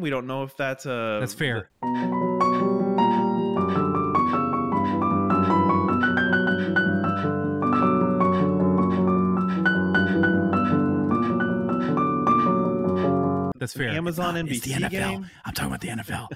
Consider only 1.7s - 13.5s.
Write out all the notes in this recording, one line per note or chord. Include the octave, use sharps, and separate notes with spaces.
B2 A#5
F#3
B5
F#3
B2 C#6
G3
G3
A#2 A#5
G3
G3
F#2 D6
D3 E6
F#2 D6
E2 C#6
C#3 E6
E2 C#6
G2 B5
E3
D6
G2
F#2 E6
E3 B5
F#2 C#6
B2 E6
F#3 F#6
G6
F#3
F#6
G2 F#6
E3
F#6
G2
G2 E6
D3
G2
B2 D6
E6
F#3 D6
F#3
F#2 C#6
D3
F#2
A#2 C#6
F#3
D6
F#3
F#2 E6
E3
F#6
F#2
G2 F#6
E3
F#6
G2
E2 E6
D3
E2
A#2 D6
F#3
F#6
F#3
E2 E6
D3
D6
E2
A#2 D6
F#3
F#3
F#2
C#3
F#2